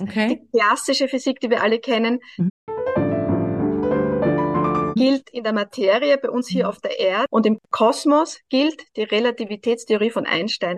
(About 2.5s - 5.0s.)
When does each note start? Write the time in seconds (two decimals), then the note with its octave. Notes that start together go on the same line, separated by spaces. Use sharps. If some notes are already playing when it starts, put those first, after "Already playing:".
2.68 A4
2.77 B4
2.86 C5
2.96 A1 G2 D3 F3 D5
3.11 E5
3.28 A1 G2 D3 F3
3.59 D2 D3 G3
3.83 B4
3.91 D2 D3 G3 C5
4.12 B4
4.22 D2 D3 F3 D5
4.38 B5
4.54 D2 D3 F3 C6
4.64 D6
4.75 D6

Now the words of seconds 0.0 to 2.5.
Okay. Die klassische Physik, die wir alle kennen, mhm.